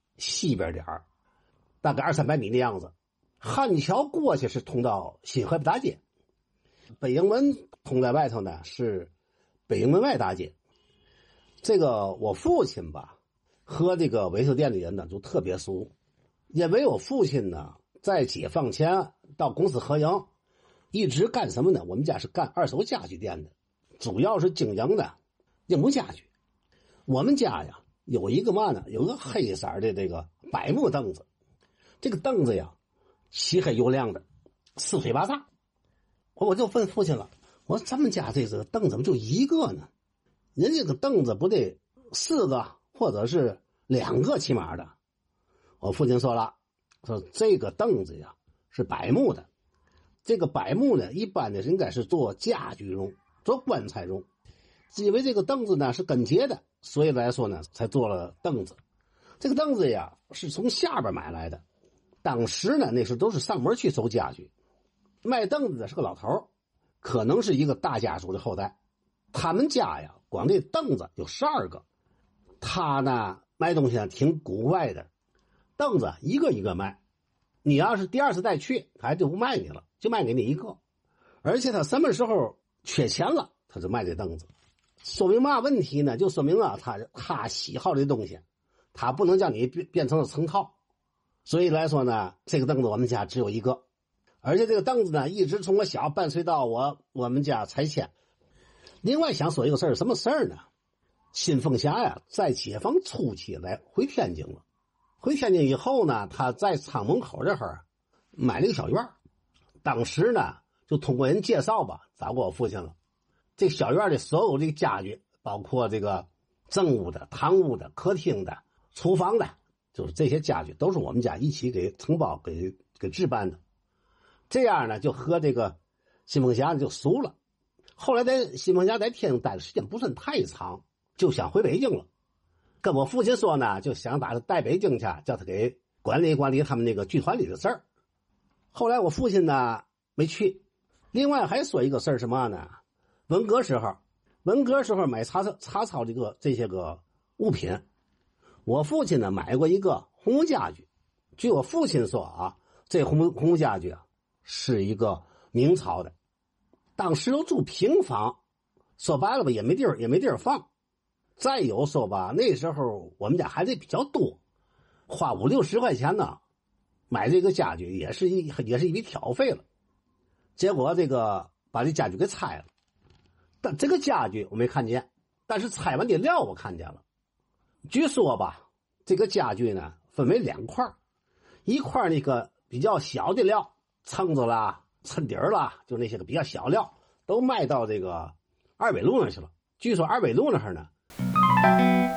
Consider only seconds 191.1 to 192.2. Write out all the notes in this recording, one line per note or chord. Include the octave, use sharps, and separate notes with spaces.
B1
B1 D#6
C6
B1 B5
A5
F#3 E5 G5
B3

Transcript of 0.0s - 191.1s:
西边点，大概二三百米的样子。汉桥过去是通到新河北大街，北营门通在外头呢是北营门外大街。这个我父亲吧和这个维修店的人呢就特别熟，因为我父亲呢在解放前到公司合营，一直干什么呢？我们家是干二手家具店的，主要是经营的硬木家具。我们家呀有一个嘛呢？有个黑色的这个柏木凳子，这个凳子呀漆黑油亮的，四腿八叉。我我就问父亲了，我说咱们家这个凳怎么就一个呢？人这个凳子不得四个或者是两个起码的。我父亲说了，说这个凳子呀是柏木的，这个柏木呢一般的应该是做家具用，做棺材用。因为这个凳子呢是跟节的，所以来说呢才做了凳子。这个凳子呀是从下边买来的。当时呢那时候都是上门去收家具，卖凳子的是个老头可能是一个大家族的后代。他们家呀光这凳子有十二个。他呢卖东西呢挺古怪的，凳子一个一个卖。你要是第二次再去，他还就不卖你了，就卖给你一个。而且他什么时候缺钱了，他就卖这凳子。说明嘛问题呢？就说明啊，他他喜好这东西，他不能叫你变变成了成套。所以来说呢，这个凳子我们家只有一个，而且这个凳子呢，一直从我小伴随到我我们家拆迁。另外想说一个事儿，什么事儿呢？新凤霞呀，在解放初期来回天津了，回天津以后呢，他在仓门口这儿买了一个小院当时呢，就通过人介绍吧，找过我父亲了。这小院的所有这个家具，包括这个正屋的、堂屋的、客厅的、厨房的，就是这些家具都是我们家一起给承包、给给置办的。这样呢，就和这个新凤霞就熟了。后来在新凤霞在天津待的时间不算太长，就想回北京了。跟我父亲说呢，就想把他带北京去，叫他给管理管理他们那个剧团里的事儿。后来我父亲呢没去。另外还说一个事儿，什么呢？文革时候，文革时候买查抄查抄这个这些个物品，我父亲呢买过一个红木家具。据我父亲说啊，这红木红木家具啊是一个明朝的，当时都住平房，说白了吧也没地儿也没地儿放。再有说吧，那时候我们家孩子比较多，花五六十块钱呢买这个家具也是一也是一笔挑费了。结果这个把这家具给拆了。但这个家具我没看见，但是拆完的料我看见了。据说吧，这个家具呢分为两块一块那个比较小的料，撑着了、衬底儿啦，就那些个比较小料，都卖到这个二纬路那去了。据说二纬路那儿呢